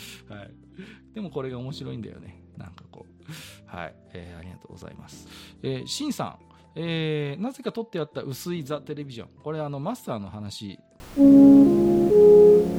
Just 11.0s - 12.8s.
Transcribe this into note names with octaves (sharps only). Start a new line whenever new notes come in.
D#2 C#3 G#3 C#4
F4
F#2 F3 G#3 G#4